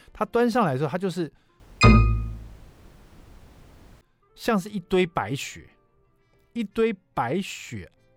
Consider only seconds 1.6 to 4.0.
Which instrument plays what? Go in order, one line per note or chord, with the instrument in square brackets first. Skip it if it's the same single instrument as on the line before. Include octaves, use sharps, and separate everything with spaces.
[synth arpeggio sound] A1 A#2 D#6 C7 D#7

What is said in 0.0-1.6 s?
它端上来的时候，它就是